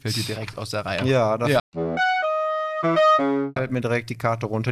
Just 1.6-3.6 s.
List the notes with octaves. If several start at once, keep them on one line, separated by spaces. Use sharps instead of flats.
E2
F#5
D#5
E3
D#5
C#3